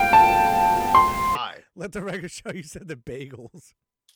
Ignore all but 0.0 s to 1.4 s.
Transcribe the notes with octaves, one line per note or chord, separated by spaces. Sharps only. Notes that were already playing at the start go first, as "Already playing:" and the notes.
Already playing: F5 G5
A5
C6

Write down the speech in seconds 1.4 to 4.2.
by. Let the record show you said the bagels.